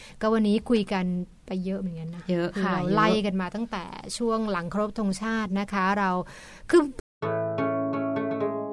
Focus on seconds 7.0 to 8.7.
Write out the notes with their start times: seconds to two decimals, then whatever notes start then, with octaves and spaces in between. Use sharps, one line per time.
7.22 A2 E3 A3
7.58 A3 C#4
7.93 A3 C#4
8.16 A3
8.31 A3
8.40 G#3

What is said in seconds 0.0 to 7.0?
ก็วันนี้คุยกันไปเยอะเหมือนกันนะเยอะคือค่ะเราเยอะไล่กันมาตั้งแต่ช่วงหลังครบธงชาตินะคะ เราคือ